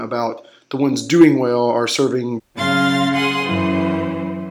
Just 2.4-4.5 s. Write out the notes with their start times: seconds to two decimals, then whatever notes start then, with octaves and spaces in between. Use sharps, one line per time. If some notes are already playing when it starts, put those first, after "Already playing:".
2.56 C#3 F#3 F5 C6 A6 A#6
3.14 G#4 F#5 C6 D#6 F#6
3.43 F#2 E3 C5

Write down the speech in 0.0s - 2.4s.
about the ones doing well are serving